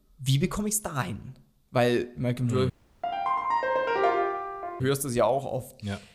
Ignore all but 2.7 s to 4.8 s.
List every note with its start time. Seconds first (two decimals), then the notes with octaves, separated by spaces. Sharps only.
3.03 F5
3.12 G5
3.26 C6
3.37 C6
3.50 A#5
3.63 C5
3.76 C5
3.87 A#4
3.95 G4
4.03 F4
4.11 G4
4.63 F4